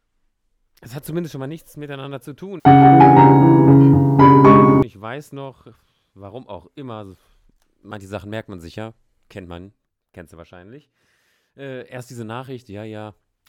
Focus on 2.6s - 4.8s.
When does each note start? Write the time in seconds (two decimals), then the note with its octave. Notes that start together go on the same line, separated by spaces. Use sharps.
2.65 C#3 F#5
2.82 F#5
2.91 E3
3.00 G#5
3.16 C#3 A#5
3.42 E3
3.67 C#3
3.93 C#3
4.18 C#3 B5
4.45 G#3 C#6